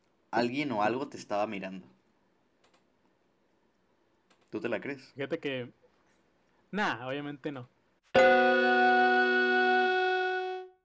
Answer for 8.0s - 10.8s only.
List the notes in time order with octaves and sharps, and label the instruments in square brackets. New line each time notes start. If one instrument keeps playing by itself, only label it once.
[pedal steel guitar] B3 [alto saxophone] F#4 [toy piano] C5 F#5 [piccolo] F#6